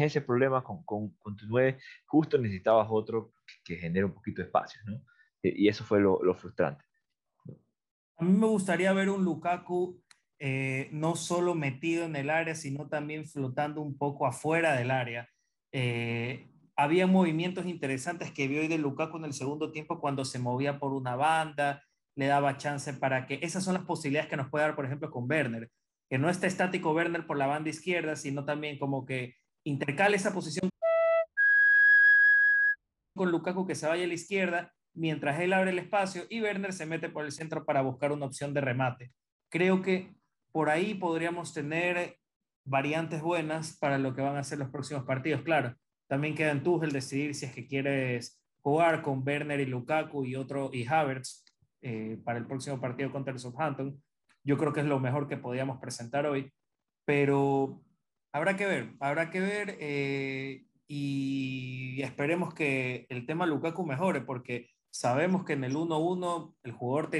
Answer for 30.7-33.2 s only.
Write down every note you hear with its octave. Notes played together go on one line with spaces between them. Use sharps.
E5
G#6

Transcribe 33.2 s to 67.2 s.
con Lukaku que se vaya a la izquierda mientras él abre el espacio y Werner se mete por el centro para buscar una opción de remate. Creo que por ahí podríamos tener variantes buenas para lo que van a ser los próximos partidos. Claro, también queda en el decidir si es que quieres jugar con Werner y Lukaku y otro y Havertz eh, para el próximo partido contra el Southampton. Yo creo que es lo mejor que podíamos presentar hoy, pero Habrá que ver, habrá que ver eh, y esperemos que el tema Lukaku mejore porque sabemos que en el 1-1 el jugador te